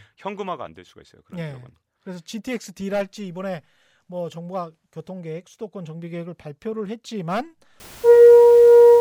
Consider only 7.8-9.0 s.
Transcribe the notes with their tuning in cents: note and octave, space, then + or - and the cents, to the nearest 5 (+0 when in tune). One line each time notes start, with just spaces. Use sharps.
A#4 +30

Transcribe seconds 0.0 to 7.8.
현금화가 안 될 수가 있어요. 그런 예. 그래서 GTX D랄지 이번에 뭐 정부가 교통계획, 수도권 정비계획을 발표를 했지만